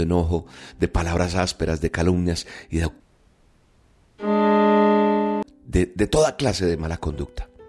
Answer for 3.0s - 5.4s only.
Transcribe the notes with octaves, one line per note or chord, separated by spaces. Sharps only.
G#3 D4